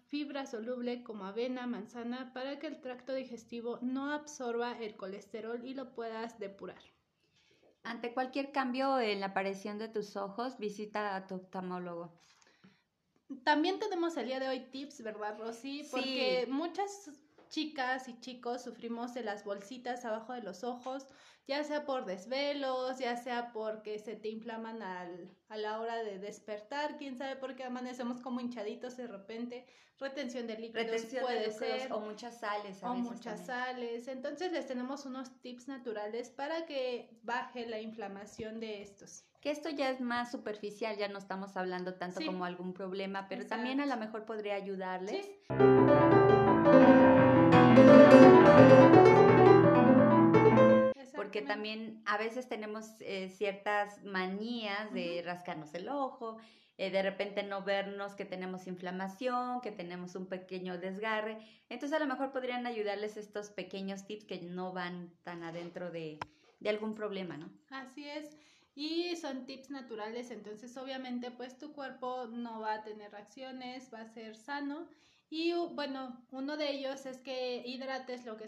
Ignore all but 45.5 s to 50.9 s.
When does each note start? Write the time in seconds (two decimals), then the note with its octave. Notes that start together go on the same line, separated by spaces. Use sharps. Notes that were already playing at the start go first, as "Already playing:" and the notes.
Already playing: C2
45.60 C3 G4
45.77 E1 E4
45.88 D4
45.94 D3
46.00 E4
46.11 E1 G4
46.29 D2 G4
46.47 A1 E4
46.64 E3 D4
46.73 C4
46.80 A1 B3
46.87 C4
47.00 G2
47.17 B1
47.35 E3
47.52 B1 B3
47.70 A2
47.76 C4
47.87 F#1 D4
47.93 C4
47.99 D4
48.05 B2
48.11 C4
48.22 F#1 F#4
48.34 E4
48.40 E2
48.45 D4
48.57 E1 C4
48.69 C4
48.76 D3 E4
48.93 E1 F#4
49.05 E2 A4
49.16 G4
49.27 B1 A4
49.37 F#4
49.46 E3 G4
49.63 B1 D4
49.75 B3
49.81 A2
49.87 C4
49.98 B1 D4
50.10 E4
50.16 E3
50.33 B1 A4
50.45 A4
50.51 A2
50.57 C5
50.69 C5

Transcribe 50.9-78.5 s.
porque también a veces tenemos eh, ciertas manías de rascarnos el ojo, eh, de repente no vernos que tenemos inflamación, que tenemos un pequeño desgarre. Entonces a lo mejor podrían ayudarles estos pequeños tips que no van tan adentro de, de algún problema, ¿no? Así es. Y son tips naturales, entonces obviamente pues tu cuerpo no va a tener reacciones, va a ser sano. Y bueno, uno de ellos es que hidrates lo que